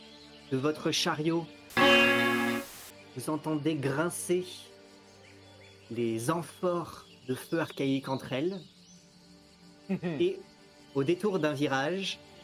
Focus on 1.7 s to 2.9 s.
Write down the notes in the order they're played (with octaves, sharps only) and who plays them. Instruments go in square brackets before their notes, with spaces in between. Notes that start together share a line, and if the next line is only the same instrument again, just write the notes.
[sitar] A#2 C#4